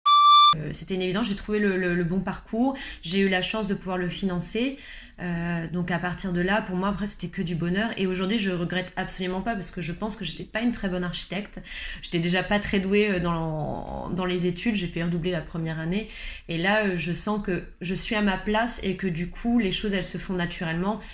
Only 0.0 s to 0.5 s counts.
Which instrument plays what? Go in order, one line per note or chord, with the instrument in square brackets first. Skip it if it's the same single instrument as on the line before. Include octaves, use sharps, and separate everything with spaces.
[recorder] D6